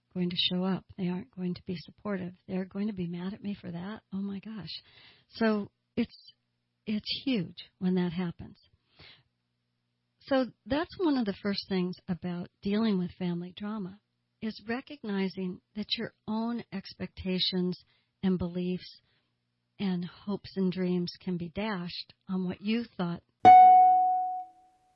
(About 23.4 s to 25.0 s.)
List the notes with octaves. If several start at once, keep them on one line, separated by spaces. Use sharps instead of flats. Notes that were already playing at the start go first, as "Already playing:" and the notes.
F#5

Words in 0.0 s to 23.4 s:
going to show up. They aren't going to be supportive. They're going to be mad at me for that. Oh my gosh." So it's it's huge when that happens. So that's one of the first things about dealing with family drama is recognizing that your own expectations and beliefs and hopes and dreams can be dashed on what you thought